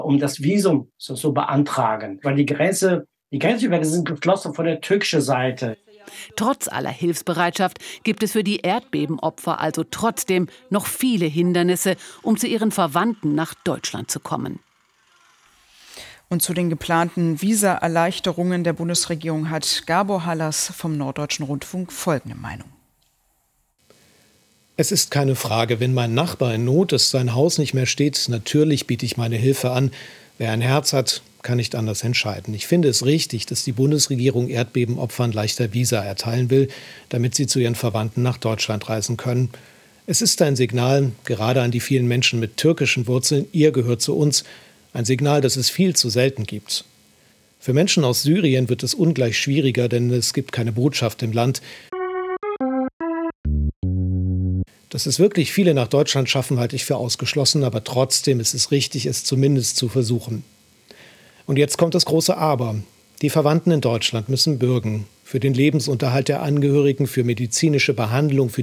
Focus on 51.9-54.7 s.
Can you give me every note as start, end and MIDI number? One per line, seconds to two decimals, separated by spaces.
51.93 52.36 66
52.43 52.56 68
52.60 52.88 60
53.01 53.30 64
53.45 53.69 38
53.83 54.62 42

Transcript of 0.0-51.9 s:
um das Visum zu, zu beantragen, weil die Grenze, die Grenzübergänge sind geschlossen von der türkischen Seite. Trotz aller Hilfsbereitschaft gibt es für die Erdbebenopfer also trotzdem noch viele Hindernisse, um zu ihren Verwandten nach Deutschland zu kommen. Und zu den geplanten Visa-Erleichterungen der Bundesregierung hat Gabor Hallas vom Norddeutschen Rundfunk folgende Meinung. Es ist keine Frage, wenn mein Nachbar in Not ist, sein Haus nicht mehr steht, natürlich biete ich meine Hilfe an. Wer ein Herz hat, kann nicht anders entscheiden. Ich finde es richtig, dass die Bundesregierung Erdbebenopfern leichter Visa erteilen will, damit sie zu ihren Verwandten nach Deutschland reisen können. Es ist ein Signal, gerade an die vielen Menschen mit türkischen Wurzeln, ihr gehört zu uns, ein Signal, das es viel zu selten gibt. Für Menschen aus Syrien wird es ungleich schwieriger, denn es gibt keine Botschaft im Land.